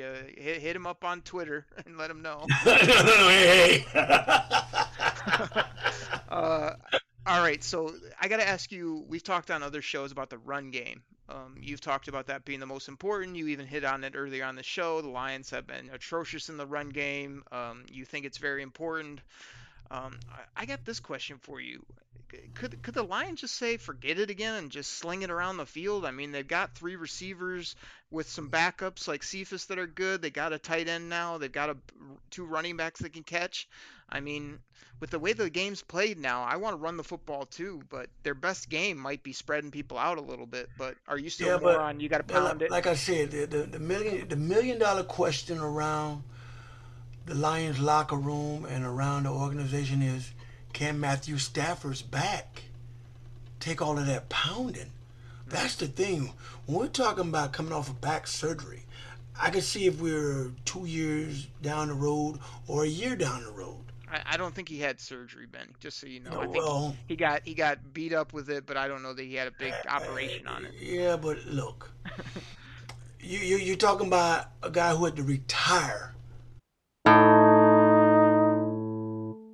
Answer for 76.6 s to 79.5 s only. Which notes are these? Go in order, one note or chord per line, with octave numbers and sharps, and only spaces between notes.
A2 D#4